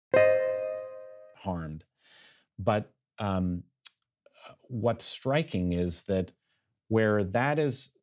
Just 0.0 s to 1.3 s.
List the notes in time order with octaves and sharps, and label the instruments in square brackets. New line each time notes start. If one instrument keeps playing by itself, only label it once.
[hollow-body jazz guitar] C5 D#5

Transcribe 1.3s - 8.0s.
harmed, but um, what's striking is that where that is